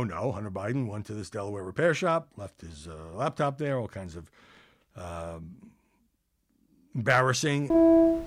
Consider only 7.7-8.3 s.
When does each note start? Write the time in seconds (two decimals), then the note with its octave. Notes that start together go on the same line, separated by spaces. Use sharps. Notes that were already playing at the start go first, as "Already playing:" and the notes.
Already playing: E4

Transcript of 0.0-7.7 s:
know Hunter Biden went to this Delaware repair shop, left his uh, laptop there, all kinds of uh, embarrassing